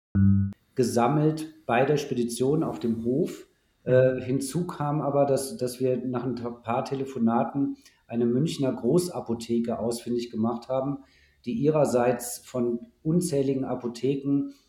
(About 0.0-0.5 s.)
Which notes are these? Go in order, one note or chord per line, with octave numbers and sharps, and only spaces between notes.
G2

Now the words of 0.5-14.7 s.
gesammelt bei der Spedition auf dem Hof äh, hinzu kam aber, dass, dass wir nach ein paar Telefonaten eine Münchner Großapotheke ausfindig gemacht haben, die ihrerseits von unzähligen Apotheken